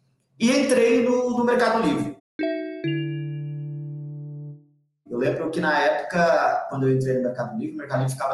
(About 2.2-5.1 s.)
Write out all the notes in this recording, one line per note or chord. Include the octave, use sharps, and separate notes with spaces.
D#4 F#4 E5
D3 E4 F7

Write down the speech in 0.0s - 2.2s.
e entrei no, no, Mercado Livre.